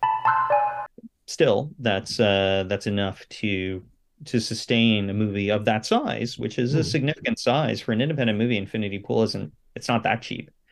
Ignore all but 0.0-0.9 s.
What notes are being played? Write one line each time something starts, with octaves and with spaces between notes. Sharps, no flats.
A5 B5
A5 A#5 C6 E6 F#6 G6
D5 G#5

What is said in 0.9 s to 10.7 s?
still that's uh, that's enough to to sustain a movie of that size, which is mm. a significant size for an independent movie. Infinity Pool isn't it's not that cheap.